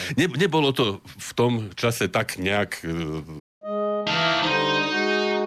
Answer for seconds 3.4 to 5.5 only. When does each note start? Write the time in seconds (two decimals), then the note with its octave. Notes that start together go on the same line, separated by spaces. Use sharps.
3.64 G#3 D#5
4.07 E3 D#4 F5 A5
4.43 D3 G3 D#4 C5
4.91 G#3 F#4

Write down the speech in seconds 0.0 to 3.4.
ne, nebolo to v tom čase tak nejak e,